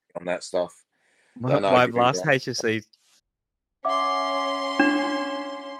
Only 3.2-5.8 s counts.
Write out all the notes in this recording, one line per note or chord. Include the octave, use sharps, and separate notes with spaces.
C#4 E5 F#5 C6 D6
D4